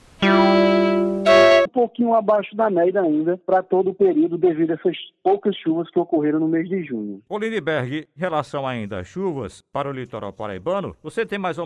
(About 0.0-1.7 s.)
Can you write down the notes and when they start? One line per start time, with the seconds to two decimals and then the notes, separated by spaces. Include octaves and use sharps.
0.22 G3 E4 F4
1.26 F4 G4 C#5 E5